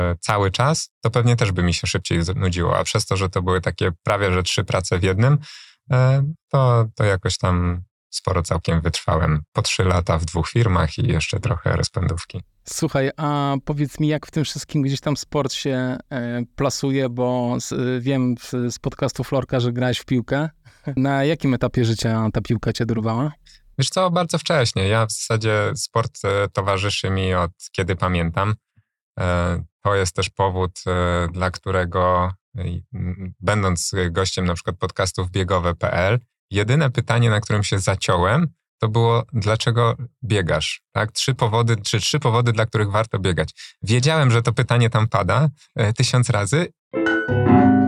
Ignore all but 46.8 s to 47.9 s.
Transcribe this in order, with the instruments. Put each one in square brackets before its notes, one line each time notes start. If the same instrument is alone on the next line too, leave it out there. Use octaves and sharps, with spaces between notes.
[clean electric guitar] E4 A4 C5
[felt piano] F#6
[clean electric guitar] C#2 G#2 F#4 [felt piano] B3
[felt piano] C2 F#2
[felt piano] G#2 C3 [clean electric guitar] D5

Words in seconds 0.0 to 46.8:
cały czas, to pewnie też by mi się szybciej nudziło. A przez to, że to były takie prawie że trzy prace w jednym, to, to jakoś tam sporo całkiem wytrwałem. Po trzy lata w dwóch firmach i jeszcze trochę rozpędówki. Słuchaj, a powiedz mi, jak w tym wszystkim gdzieś tam sport się e, plasuje, bo z, wiem z, podcastu Florka, że grałeś w piłkę. Na jakim etapie życia ta piłka cię dorwała? Wiesz co, bardzo wcześnie. Ja w zasadzie sport e, towarzyszy mi od kiedy pamiętam. E, to jest też powód, e, dla którego będąc gościem na przykład podcastów biegowe.pl, jedyne pytanie, na którym się zaciąłem, to było, dlaczego biegasz? Tak? Trzy powody, czy trzy powody, dla których warto biegać. Wiedziałem, że to pytanie tam pada e, tysiąc razy.